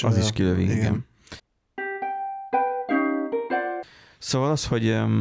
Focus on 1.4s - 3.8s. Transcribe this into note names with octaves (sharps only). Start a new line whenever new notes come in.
G4
G5
B4 G5
C#4 D#4 G4 F5
A#4
F4 C5 D5 F#5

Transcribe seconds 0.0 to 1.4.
Az is kilövi, igen. igen.